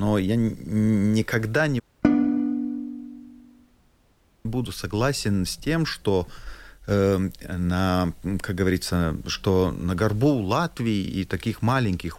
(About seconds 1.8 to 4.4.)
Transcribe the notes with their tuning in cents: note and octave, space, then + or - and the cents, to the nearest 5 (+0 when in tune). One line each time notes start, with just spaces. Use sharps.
B3 -20 D4 -15